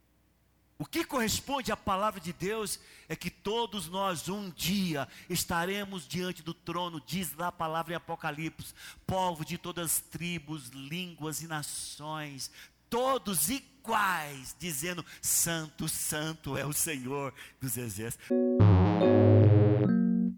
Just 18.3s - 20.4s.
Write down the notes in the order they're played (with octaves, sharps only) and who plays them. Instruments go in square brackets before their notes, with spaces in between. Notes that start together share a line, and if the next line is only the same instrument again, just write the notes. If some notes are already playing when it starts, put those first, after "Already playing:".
Already playing: [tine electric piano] B3 F#4 C#5
[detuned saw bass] G#2 [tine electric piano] F3
[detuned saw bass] F#2
G#2
[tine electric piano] B3 F#4 C#5
B2
F#3 A#3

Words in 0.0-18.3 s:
O que corresponde à palavra de Deus é que todos nós um dia estaremos diante do trono, diz lá a palavra em Apocalipse, povo de todas as tribos, línguas e nações, todos iguais, dizendo: Santo, Santo é o Senhor dos exércitos.